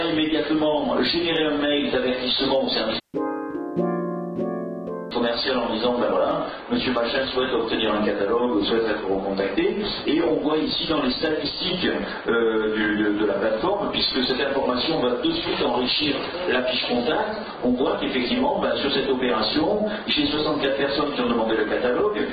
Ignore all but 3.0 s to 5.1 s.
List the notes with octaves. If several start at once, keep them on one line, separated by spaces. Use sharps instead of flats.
C#4 D#4 G#4 A#4 C5
D4 F4
F3 A#3 F4 F#4 C#5 D5
A3 C4 F4 F#4 C#5 D5
A4 C5